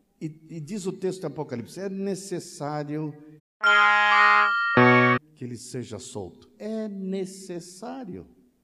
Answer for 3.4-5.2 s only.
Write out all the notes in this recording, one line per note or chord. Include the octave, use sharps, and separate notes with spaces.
G#3 F6 G7
D6 A#6
B2 C#5 C#6